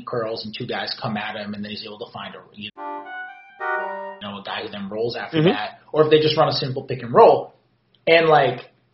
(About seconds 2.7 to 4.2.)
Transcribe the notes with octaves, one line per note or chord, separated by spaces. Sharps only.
D4 F4 G4
F#5
G5
F#4 G4 A#4 D#5
G3 A#5